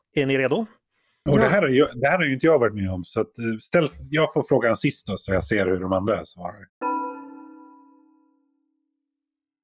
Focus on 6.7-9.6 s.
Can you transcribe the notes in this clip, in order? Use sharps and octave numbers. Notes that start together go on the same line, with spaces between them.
C#4 D#4 B4 A5 B5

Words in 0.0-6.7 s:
Är ni redo? Och det, här har ju, det här har ju inte jag varit med om, så att, eh, ställ, jag får frågan sist då, så jag ser hur de andra svarar.